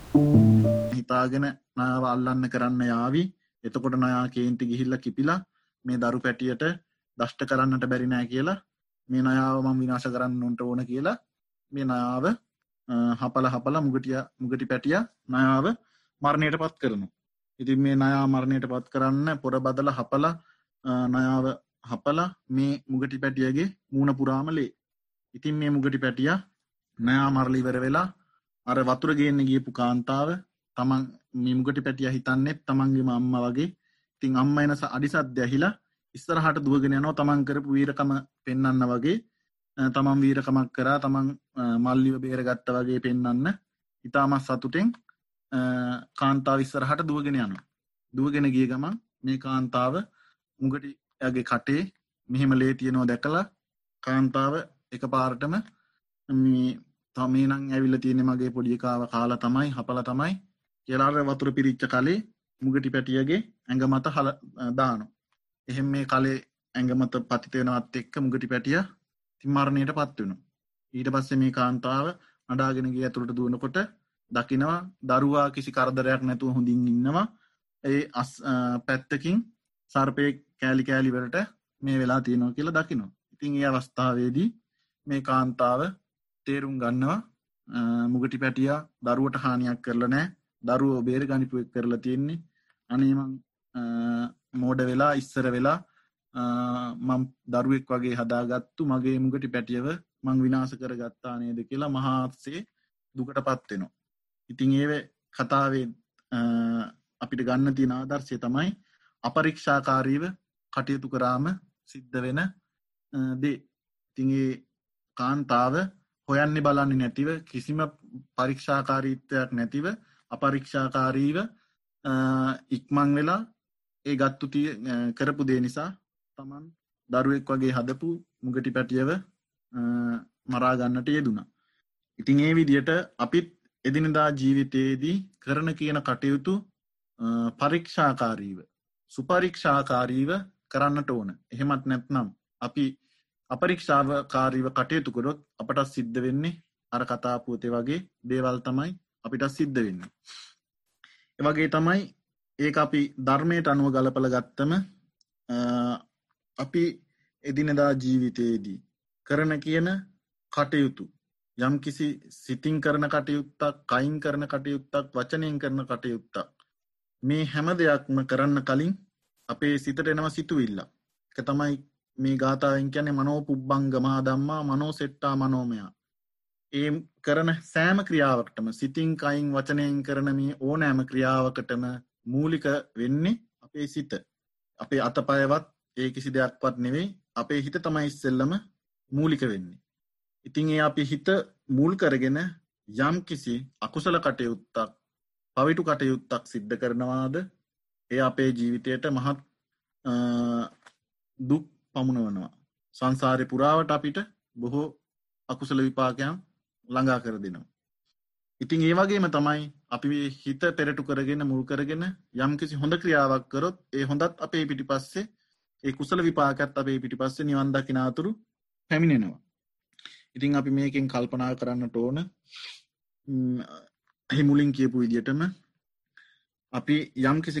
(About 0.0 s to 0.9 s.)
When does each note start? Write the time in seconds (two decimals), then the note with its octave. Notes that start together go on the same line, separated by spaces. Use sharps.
0.15 D3
0.34 A2
0.64 D5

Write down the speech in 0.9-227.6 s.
හිතාගෙන නාව අල්ලන්න කරන්න යාවි එතකොට නයා කේන්ති ගිහිල්ල කිපිලා මේ දරු පැටියට දෂ්ට කරන්නට බැරිනෑ කියලා මේ නයාව මං විනාශ කරන්න උන්ට ඕන කියලා මේ නාව හපල හපල මුගටිය මුගටි පැටිය නයාව මරණයට පත් කරනු. ඉතින් මේ නයා මරණයට පත් කරන්න පොර බදල හපල නයාව හපල මේ මුගටි පැටියගේ මූුණ පුරාමලේ ඉතින් මේ මුගටි පැටිය නයා මරලිවර වෙලා අර වතුර ගේන්න ගියපු කාන්තාව තමන් මිමුගටි පැටිය හිතන්නෙත් තමන්ගේ අම්ම වගේ. තින් අම්ම එනස අඩිසත් දැහිලා ඉස්සරහට දුවගෙන යනෝ තමන් කරපු වීරකම පෙන්නන්න වගේ. තමන් වීරකමක් කරා තමන් මල්ලිව බේරගත්ත වගේ පෙන්නන්න. ඉතාමත් සතුටෙන් කාන්තාව ඉස්සරහට දුවගෙන යන දුවගෙන ගිය ගමන් මේ කාන්තාව මුගටි ඇගේ කටේ මෙහෙම ලේ තියනෝ දැකලා කාන්තාව එක පාරටම තමේනං ඇවිල්ල තියෙන මගේ පොඩිකාව කාලා තමයි හපල තමයි කියලාර වතුර පිරිච්ච කලේ මුගටි පැටියගේ ඇඟ මත හල දානු එහෙම මේ කලේ ඇඟමත පතිතයෙනවත් එක්ක මුගටි පැටිය තිමරණයට පත්වනු ඊට පස්සේ මේ කාන්තාව අඩාගෙනගේ ඇතුළට දුවනකොට දකිනවා. දරුවා කිසි කරදරයක් නැතුව හොඳින් ඉන්නවා. ඒ අස් පැත්තකින් සර්පය කෑලි කෑලිවලට මේ වෙලා තියෙනවා කියලා දකිනවා. ඉතින් ඒ අවස්ථාවේදී මේ කාන්තාව තේරුම් ගන්නවා. මුගටි පැටියා දරුවට හානියක් කරල නෑ දරුව බේර ගනිපුවක් කරලා තියෙන්නේ. අනේමං මෝඩ වෙලා ඉස්සර වෙලා මම් දරුවෙක් වගේ හදාගත්තු මගේ මුගටි පැටියව මං විනාස කර ගත්තා නේද කියලා මහාත්සේ දුකට පත්වෙනවා. ඉතිං ඒව කතාවේ අපිට ගන්න තියෙන ආදර්ශය තමයි අපරීක්ෂාකාරීව කටයුතු කරාම සිද්ධ වෙන දේ තිගේ කාන්තාව හොයන්නේ බලන්නේ නැතිව කිසිම පරීක්ෂාකාරීත්වයක් නැතිව අපරීක්ෂාකාරීව ඉක්මං වෙලා ඒ ගත්තු කරපු දේ නිසා තමන් දරුවෙක් වගේ හදපු මුගටි පැටියව මරාගන්නට යෙදුනා. ඉතිං ඒ විදියට අපිත් එදිනදා ජීවිතයේදී කරන කියන කටයුතු පරීක්ෂාකාරීව සුපරීක්ෂාකාරීව කරන්නට ඕන එහෙමත් නැත්නම් අපි අපරීක්ෂාවකාරීව කටයුතුකොරොත් අපටත් සිද්ධ වෙන්නේ අර කතාපුවතේ වගේ දේවල් තමයි අපිට සිද්ධ වෙන්න. එවගේ තමයි ඒ අපි ධර්මයට අනුව ගලපල ගත්තම අපි එදිනදා ජීවිතයේදී කරන කියන කටයුතු යම් කිසි සිතිං කරන කටයුත්තක් කයින් කරන කටයුත්තක් වචනයෙන් කරන කටයුත්තක්. මේ හැම දෙයක්ම කරන්න කලින් අපේ සිතට එනව සිතුවිල්ලා. එක තමයි මේ ගාථාවෙන් කියන්නේ මනෝ පුබ්බංගමා දම්මා මනෝ සෙට්ටා මනෝමයා ඒ කරන සෑම ක්‍රියාවකටම සිතිං කයින් වචනයෙන් කරන මේ ඕනෑම ක්‍රියාවකටම මූලික වෙන්නේ අපේ සිත. අපේ අතපයවත් ඒ කිසි දෙයක්වත් නෙවෙයි අපේ හිත තමයි ඉස්සෙල්ලම මූලික වෙන්නේ. ඉතින් ඒ අපි හිත මුල් කරගෙන යම් කිසි අකුසල කටයුත්තක් පවිටු කටයුත්තක් සිද්ධ කරනවාද ඒ අපේ ජීවිතයට මහත් දුක් පමුණවනවා. සංසාරය පුරාවට අපිට බොහෝ අකුසල විපාකයන් ළඟා කර දෙනවා. ඉතින් ඒ වගේම තමයි අපි හිත පෙරටු කරගෙන මුල් කරගෙන යම් කිසි හොඳ ක්‍රියාවක් කරොත් ඒ හොඳත් අපේ පිටි පස්සේ ඒ කුසල විපාකත් අපේ පිටි පස්සේ නිවන් දකිනාතුරු පැමිණෙනවා. ඉතින් අපි මේකෙන් කල්පනා කරන්නට ඕන එහි මුලින් කියපු විදිටම අපි යම් කිසි